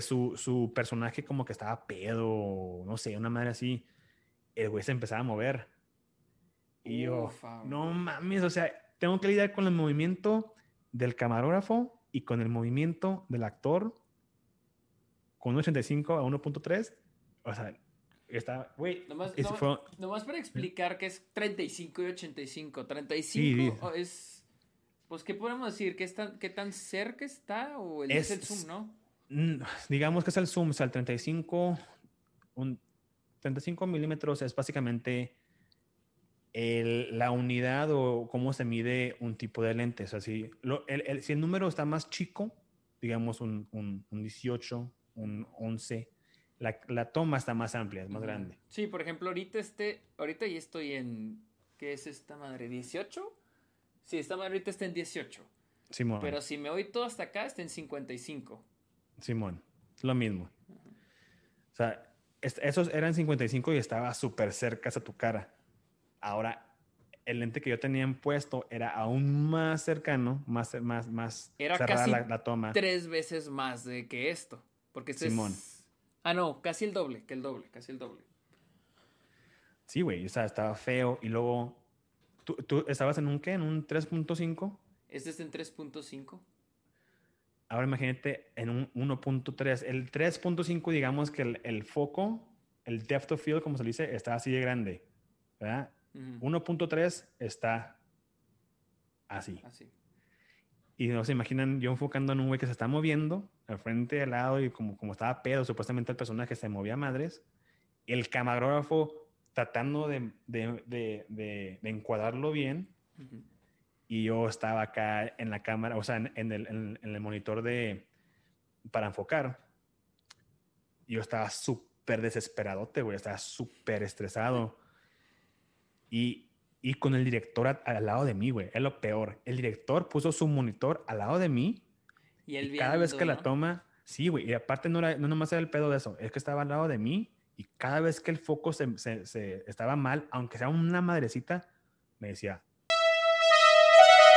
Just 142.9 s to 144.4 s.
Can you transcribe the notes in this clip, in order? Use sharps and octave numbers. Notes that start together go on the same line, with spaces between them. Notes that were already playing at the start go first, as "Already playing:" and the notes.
Already playing: E5
E5
D#5
E5
E5
F#5
E5
D#5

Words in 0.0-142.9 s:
su, su personaje como que estaba pedo, no sé, una madre así, el güey se empezaba a mover. Y yo, no mames, o sea, tengo que lidiar con el movimiento del camarógrafo y con el movimiento del actor con 1.85 a 1.3. O sea, está, güey. Nomás, para explicar que es 35 y 85. 35 es. Pues, ¿qué podemos decir? ¿Qué, está, qué tan cerca está? ¿O el, es, el zoom, no? Digamos que es el zoom, o sea, el 35. Un, 35 milímetros es básicamente la unidad o cómo se mide un tipo de lente. O sea, si, el, si el número está más chico, digamos un, un, 18, un 11, la, la, toma está más amplia, es más grande. Sí, por ejemplo, ahorita este, ahorita ya estoy en, ¿qué es esta madre? ¿18? Sí, esta madre ahorita está en 18. Simón. Pero si me voy todo hasta acá, está en 55. Simón, lo mismo. O sea, esos eran 55 y estaba súper cerca a tu cara. Ahora, el lente que yo tenía puesto era aún más cercano, más, más, más era cerrada casi la, toma. Tres veces más de que esto. Porque este Simón. Ah, no, casi el doble, que el doble, casi el doble. Sí, güey, o sea, estaba feo. Y luego, ¿tú, estabas en un qué? ¿En un 3.5? Este es en 3.5. Ahora imagínate en un 1.3. El 3.5, digamos que el, foco, el depth of field, como se dice, está así de grande. ¿Verdad? 1.3 está así. Así. Y no se imaginan yo enfocando en un güey que se está moviendo al frente, al lado, y como, como estaba pedo, supuestamente el personaje se movía a madres. El camarógrafo tratando de, de, de, de encuadrarlo bien y yo estaba acá en la cámara, o sea, en, el, en, el, monitor de para enfocar. yo estaba súper desesperadote, güey, estaba súper estresado. Y, y, con el director al lado de mí, güey, es lo peor. El director puso su monitor al lado de mí. Y, él cada vez que la toma, sí, güey, y aparte no, era, no nomás era el pedo de eso, es que estaba al lado de mí y cada vez que el foco se, se, se estaba mal, aunque sea una madrecita, me decía,